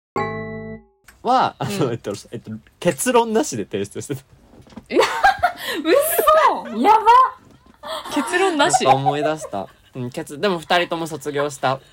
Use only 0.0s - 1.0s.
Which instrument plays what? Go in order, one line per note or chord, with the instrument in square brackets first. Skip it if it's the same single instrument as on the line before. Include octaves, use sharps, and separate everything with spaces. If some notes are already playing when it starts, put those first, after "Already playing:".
[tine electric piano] G#1 A3 B6 [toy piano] G4 G#5